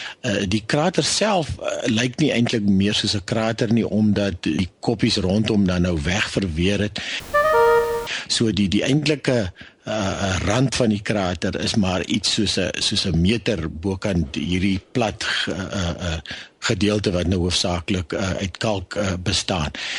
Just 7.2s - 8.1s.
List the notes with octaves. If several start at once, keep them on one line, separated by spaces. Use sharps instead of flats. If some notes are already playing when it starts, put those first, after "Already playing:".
D5
D#5
A#4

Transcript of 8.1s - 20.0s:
So die die eintlike uh rand van die krater is maar iets soos 'n soos 'n meter bokant hierdie plat uh uh gedeelte wat nou hoofsaaklik uh, uit kalk uh, bestaan.